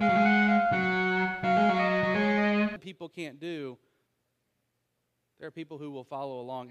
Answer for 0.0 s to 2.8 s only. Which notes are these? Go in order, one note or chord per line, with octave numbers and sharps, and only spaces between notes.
G#3 F5
F#3
G#3
F#5
F5
F#3 F#5
F#3 F5
G#3
F#3 F5
D#5
F#3
G#3 C#5
D#5
D#5